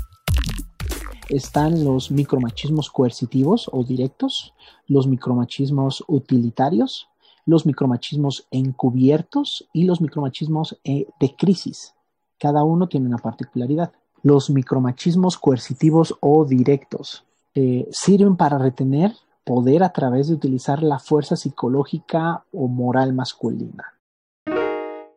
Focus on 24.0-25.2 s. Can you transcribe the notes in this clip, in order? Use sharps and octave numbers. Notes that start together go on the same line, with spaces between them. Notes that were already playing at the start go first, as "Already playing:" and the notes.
D#4 F#4 G#4 A#4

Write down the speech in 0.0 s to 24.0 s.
Están los micromachismos coercitivos o directos, los micromachismos utilitarios, los micromachismos encubiertos y los micromachismos eh, de crisis. Cada uno tiene una particularidad. Los micromachismos coercitivos o directos eh, sirven para retener poder a través de utilizar la fuerza psicológica o moral masculina.